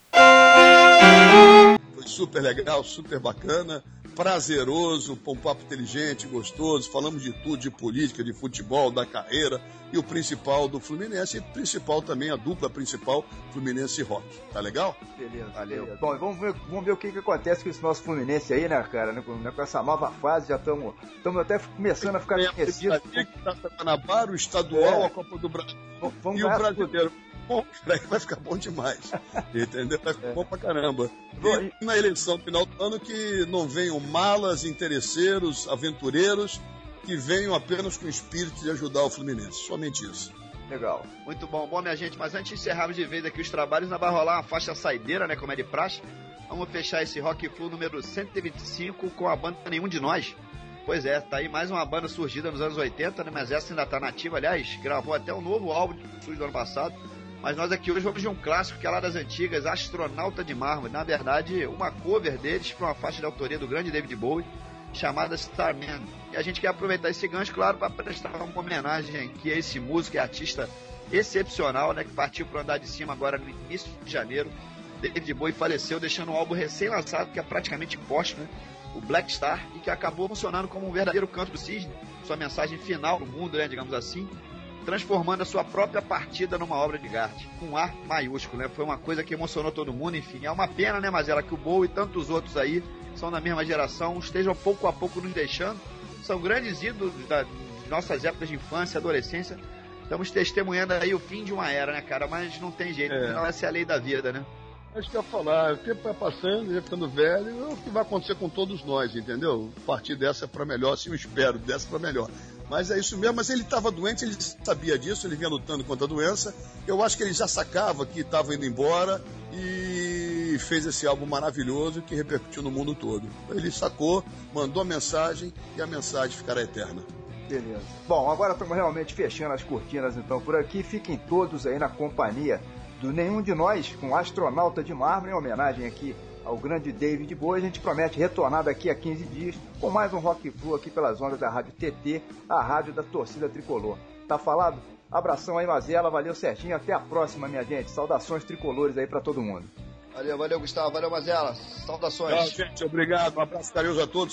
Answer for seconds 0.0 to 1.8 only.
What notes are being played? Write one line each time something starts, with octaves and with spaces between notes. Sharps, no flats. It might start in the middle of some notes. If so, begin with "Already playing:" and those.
C4 F5
C4 F4
F#3 E4 G4
A3 G#4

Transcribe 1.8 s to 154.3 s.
Foi super legal, super bacana, prazeroso, um papo inteligente, gostoso. Falamos de tudo, de política, de futebol, da carreira e o principal do Fluminense e principal também, a dupla principal, Fluminense Rock. Tá legal? Beleza, Valeu. beleza. Bom, vamos ver, vamos ver o que, que acontece com esse nosso Fluminense aí, né, cara? né, Com, né, com essa nova fase, já estamos até começando a ficar esquecidos. Taça Guanabara, o estadual, É. a Copa do Brasil Vamos e o ganhar tudo. Bom, cara, vai ficar bom demais. Entendeu? Vai ficar bom pra caramba. E na eleição final do ano que não venham malas, interesseiros, aventureiros, que venham apenas com o espírito de ajudar o Fluminense. Somente isso. Legal. Muito bom, bom, minha gente. Mas antes de encerrarmos de vez aqui os trabalhos, ainda vai rolar uma faixa saideira, né? Como é de praxe. Vamos fechar esse Rock Flu número 125 com a banda Nenhum de Nós. Pois é, tá aí mais uma banda surgida nos anos 80, né? Mas essa ainda tá nativa, aliás, gravou até um novo álbum do ano passado. Mas nós aqui hoje vamos de um clássico que é lá das antigas, Astronauta de Mármore. Na verdade, uma cover deles para uma faixa de autoria do grande David Bowie, chamada Starman. E a gente quer aproveitar esse gancho, claro, para prestar uma homenagem aqui a esse músico e artista excepcional, né? Que partiu para andar de cima agora no início de janeiro. David Bowie faleceu, deixando um álbum recém-lançado que é praticamente póstumo, né? o Black Star, e que acabou funcionando como um verdadeiro canto do cisne, sua mensagem final no mundo, né, digamos assim, transformando a sua própria partida numa obra de arte, com A maiúsculo, né? Foi uma coisa que emocionou todo mundo, enfim, é uma pena, né, Mazela, que o Bowie e tantos outros aí, são da mesma geração, estejam pouco a pouco nos deixando, são grandes ídolos da- de nossas épocas de infância, adolescência, estamos testemunhando aí o fim de uma era, né, cara, mas não tem jeito, É. afinal essa é a lei da vida, né? Acho que eu ia falar, o tempo vai passando, ele vai ficando velho, é o que vai acontecer com todos nós, entendeu? Partir dessa para melhor, assim eu espero, dessa para melhor. Mas é isso mesmo, mas ele estava doente, ele sabia disso, ele vinha lutando contra a doença. Eu acho que ele já sacava que estava indo embora e fez esse álbum maravilhoso que repercutiu no mundo todo. Ele sacou, mandou a mensagem e a mensagem ficará eterna. Beleza. Bom, agora estamos realmente fechando as cortinas então por aqui. Fiquem todos aí na companhia do Nenhum de Nós, com Astronauta de Mármore, em homenagem aqui ao grande David Bowie. A gente promete retornar daqui a 15 dias com mais um Rock Flu aqui pelas ondas da Rádio TT, a rádio da torcida tricolor. Tá falado? Abração aí, Mazela. Valeu, Serginho. Até a próxima, minha gente. Saudações tricolores aí pra todo mundo. Valeu, valeu, Gustavo, valeu, Mazela, saudações. Tchau, gente. Obrigado. Um abraço carinhoso a todos.